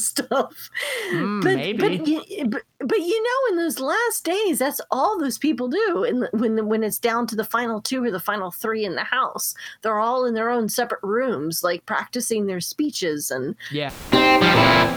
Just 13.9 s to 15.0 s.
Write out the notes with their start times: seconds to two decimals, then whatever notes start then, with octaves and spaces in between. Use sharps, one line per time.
14.13 C4 D#4 G4
14.41 F3 G3
14.55 E2 A#2 C4 E4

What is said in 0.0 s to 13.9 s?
stuff. Mm, but, maybe. but, but but you know, in those last days, that's all those people do. And when when it's down to the final two or the final three in the house, they're all in their own separate rooms, like practicing their speeches and yeah.